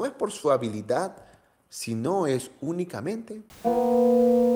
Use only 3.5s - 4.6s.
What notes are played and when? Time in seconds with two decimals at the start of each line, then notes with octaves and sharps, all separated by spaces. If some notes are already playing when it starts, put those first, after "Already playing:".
3.65 A#3 B3